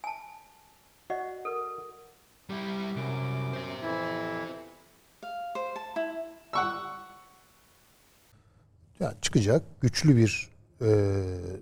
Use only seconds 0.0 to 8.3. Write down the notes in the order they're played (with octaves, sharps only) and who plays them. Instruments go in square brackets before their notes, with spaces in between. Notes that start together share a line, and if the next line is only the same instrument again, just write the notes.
[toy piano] G#5 A5
[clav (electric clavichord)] F#4 [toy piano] D5 D#5 F#5
[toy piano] A4 A#4
[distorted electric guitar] G3 E4 [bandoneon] G4
[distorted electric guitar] C2 [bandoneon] F#2 D6
[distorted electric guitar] C5 E5
[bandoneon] F2 E3 E4
[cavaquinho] F5
C5
A5
E4
[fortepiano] F#5 C#6 E6